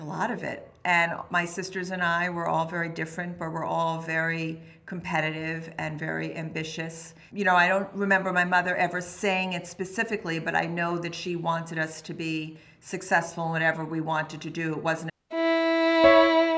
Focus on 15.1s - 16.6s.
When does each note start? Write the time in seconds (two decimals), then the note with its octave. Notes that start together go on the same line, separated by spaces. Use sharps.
15.34 E4
16.04 C#5 E5